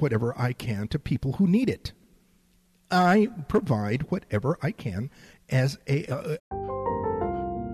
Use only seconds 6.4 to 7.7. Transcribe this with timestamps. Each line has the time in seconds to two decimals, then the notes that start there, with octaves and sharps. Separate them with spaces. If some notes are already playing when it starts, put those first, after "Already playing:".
6.51 G1 G4 G5
6.68 C5 C6
6.86 F2 D3 A3 A#4 A#5
7.03 A4 A5
7.21 C2 F4 F5
7.55 A#2